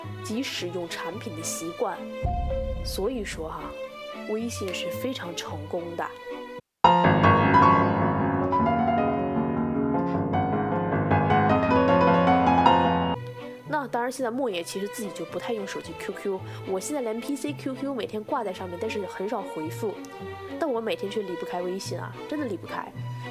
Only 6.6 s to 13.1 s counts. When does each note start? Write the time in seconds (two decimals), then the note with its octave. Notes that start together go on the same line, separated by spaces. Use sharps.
6.84 F3 A#5
7.04 G#1
7.23 G#1 C#6
7.43 F#2
7.54 B5
7.61 F3 C#6
7.81 G#1
8.01 G#1
8.20 F#2
8.39 F#3
8.52 B5
8.59 D#2
8.66 F5
8.78 D#2 F#5
8.88 F5
8.97 C#3 D#5
9.08 F5
9.17 F#3
9.36 D#2
9.56 D#2
9.75 C#3
9.94 F3
10.14 G#1
10.33 G#1 F#5
10.53 G#2
10.72 F3
10.92 G#1
11.11 G#1 G#5
11.30 G#2 F#5
11.49 F2 D#5
11.63 D#5
11.68 F2 B4
11.76 C#5
11.88 F3 C#5
12.01 B4
12.07 F3
12.14 C#5
12.27 F2 F#5
12.46 F2 G#5
12.58 G#5
12.66 F3 A#5
12.85 F3